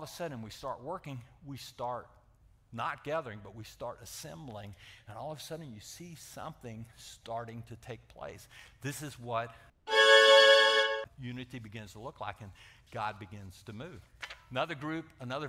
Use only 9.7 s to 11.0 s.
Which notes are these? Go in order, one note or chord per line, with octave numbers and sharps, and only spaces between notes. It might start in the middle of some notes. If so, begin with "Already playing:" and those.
A4 C#5 F#6 G#6 A6